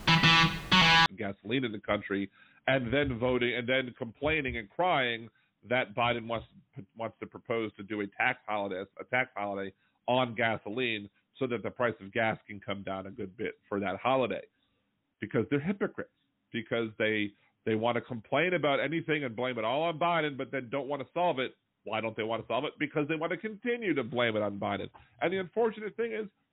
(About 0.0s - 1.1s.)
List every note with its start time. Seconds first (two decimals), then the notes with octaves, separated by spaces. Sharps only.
0.08 E3
0.24 E3
0.73 F#3
0.82 E3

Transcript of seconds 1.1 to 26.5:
of gasoline in the country, and then voting and then complaining and crying that Biden wants wants to propose to do a tax holiday a tax holiday on gasoline so that the price of gas can come down a good bit for that holiday, because they're hypocrites because they they want to complain about anything and blame it all on Biden, but then don't want to solve it. Why don't they want to solve it? Because they want to continue to blame it on Biden. And the unfortunate thing is